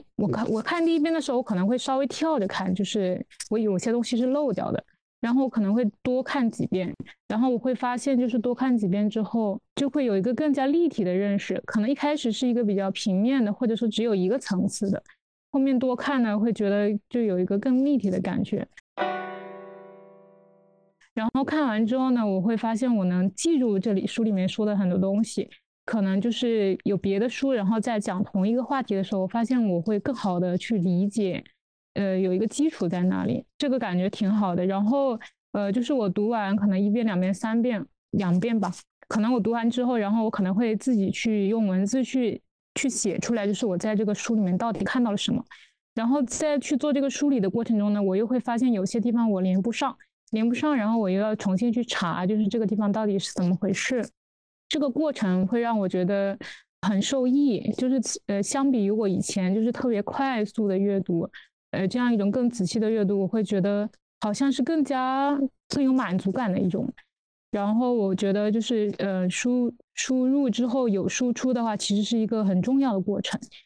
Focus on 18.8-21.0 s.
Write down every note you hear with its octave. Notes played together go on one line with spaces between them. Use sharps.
E3 G3 F#4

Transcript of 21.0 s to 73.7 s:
然后看完之后呢，我会发现我能记住这里书里面说的很多东西。可能就是有别的书，然后在讲同一个话题的时候，我发现我会更好的去理解，呃，有一个基础在那里，这个感觉挺好的。然后，呃，就是我读完可能一遍、两遍、三遍、两遍吧，可能我读完之后，然后我可能会自己去用文字去去写出来，就是我在这个书里面到底看到了什么。然后在去做这个梳理的过程中呢，我又会发现有些地方我连不上，连不上，然后我又要重新去查，就是这个地方到底是怎么回事。这个过程会让我觉得很受益，就是呃，相比于我以前就是特别快速的阅读，呃，这样一种更仔细的阅读，我会觉得好像是更加更有满足感的一种。然后我觉得就是呃，输输入之后有输出的话，其实是一个很重要的过程。